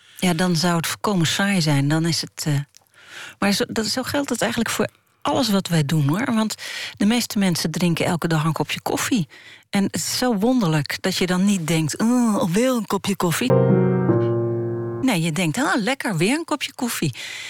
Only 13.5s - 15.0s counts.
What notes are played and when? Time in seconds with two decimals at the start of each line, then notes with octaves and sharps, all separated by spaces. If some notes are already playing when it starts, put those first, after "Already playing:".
Already playing: C3 F#3 A#4 C5
13.70 F#3
14.08 A#2